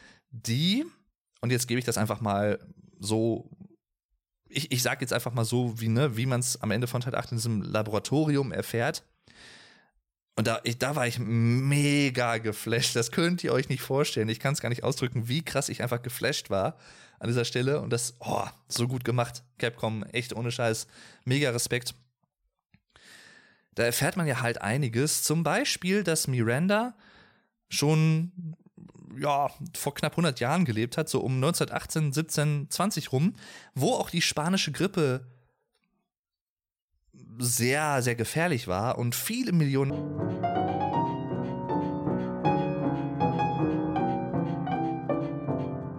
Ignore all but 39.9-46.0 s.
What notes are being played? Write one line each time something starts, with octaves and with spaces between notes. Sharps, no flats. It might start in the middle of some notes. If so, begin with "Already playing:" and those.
Already playing: G1 F#2 D3
A#1 A2 F#3
F5
G1 G2 D#3 F#3 F#5
G5
G#5
G1 F2 C3 E3 A#5
C#2 B2 F#3
G1 F2 D3 F#3 A5
B1 B2 F#3
D#2 D3 F#3 G#5
D2 C#3 E3
F1 E2 C3 E3 G#5
G#5
E1 D#2 D#3 F#3
C2 B2 F#3 G5
E2 C#3 F3
F#5
C2 C3 E3 G5
D2 C#3 E3 D5
G1 F2 C3 F3